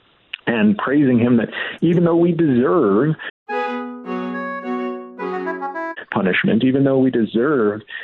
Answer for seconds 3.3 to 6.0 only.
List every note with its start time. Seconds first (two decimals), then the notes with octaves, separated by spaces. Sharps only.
3.49 B3 G#4 B4 G#5
4.05 F#3 B3 G#4 C#5
4.34 C#5
4.62 F#3 B3 F#4 C#5
5.18 F#3 C#4 G#4 B4
5.32 F#4
5.46 E4
5.61 C#4
5.74 E4